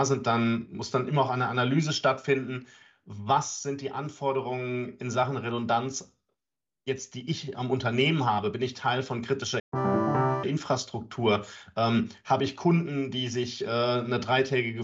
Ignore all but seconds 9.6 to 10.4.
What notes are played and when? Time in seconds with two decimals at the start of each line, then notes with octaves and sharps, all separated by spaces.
9.73 C3 E4 G4 D5
9.84 G2
9.94 A2
10.07 D3
10.15 C3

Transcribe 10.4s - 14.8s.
Infrastruktur? Ähm, habe ich Kunden, die sich äh, eine dreitägige